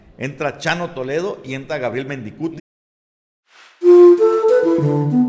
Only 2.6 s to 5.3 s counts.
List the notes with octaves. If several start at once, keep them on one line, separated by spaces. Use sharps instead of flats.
F4
A4
B4
E4
D3
B3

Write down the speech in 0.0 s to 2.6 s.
Entra Chano Toledo y entra Gabriel Mendicuti.